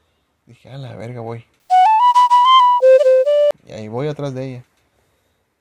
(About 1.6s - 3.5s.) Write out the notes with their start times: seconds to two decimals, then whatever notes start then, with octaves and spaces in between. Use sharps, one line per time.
1.71 F#5
1.86 A5
2.00 B5
2.15 B5
2.30 B5
2.45 C6
2.60 B5
2.82 C5
2.99 D5
3.04 C5
3.25 D5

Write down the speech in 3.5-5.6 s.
Y ahí voy atrás de ella.